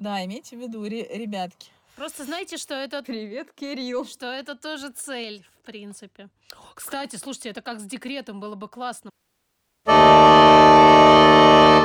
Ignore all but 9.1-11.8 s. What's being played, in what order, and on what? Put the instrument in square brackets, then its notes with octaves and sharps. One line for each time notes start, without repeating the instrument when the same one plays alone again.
[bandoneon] D#2 A3 A4 D5 D#5